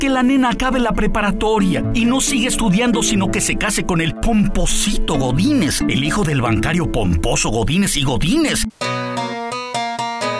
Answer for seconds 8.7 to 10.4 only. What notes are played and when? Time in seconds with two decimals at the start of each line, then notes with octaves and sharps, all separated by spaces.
8.81 B2 F#3 B3
9.17 A#3
9.52 B3
9.74 A#3
9.99 A#3
10.21 A#2 G#3 B3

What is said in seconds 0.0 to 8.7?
que la nena acabe la preparatoria y no siga estudiando sino que se case con el pomposito Godínez, el hijo del bancario pomposo Godínez y Godínez?